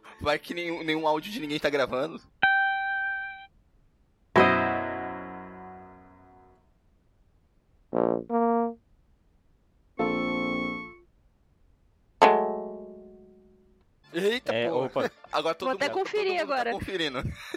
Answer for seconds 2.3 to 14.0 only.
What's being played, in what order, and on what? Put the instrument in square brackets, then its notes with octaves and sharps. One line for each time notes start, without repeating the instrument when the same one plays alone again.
[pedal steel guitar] G5
[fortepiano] F#2 B2 [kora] E4 C5 D#5
[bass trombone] A#1
A#3
[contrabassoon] A#1 [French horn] C4 [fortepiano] F4 A4 [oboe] C#6
[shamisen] F#3 G#3 A3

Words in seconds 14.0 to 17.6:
Eita, É, pô. opa, Agora todo Vou até mundo, conferir todo mundo agora. Tá conferindo.